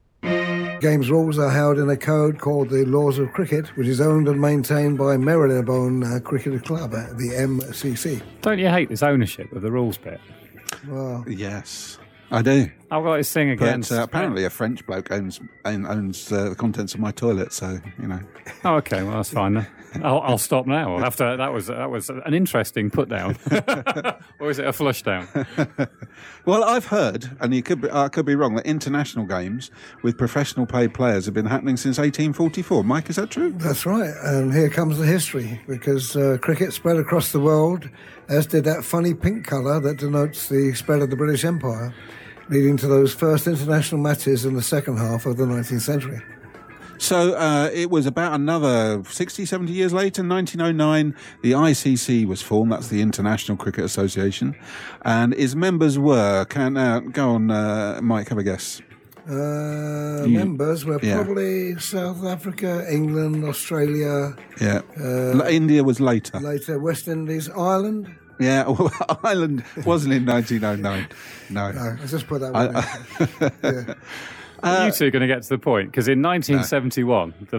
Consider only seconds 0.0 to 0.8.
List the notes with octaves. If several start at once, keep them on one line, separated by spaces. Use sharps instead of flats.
F3 D#5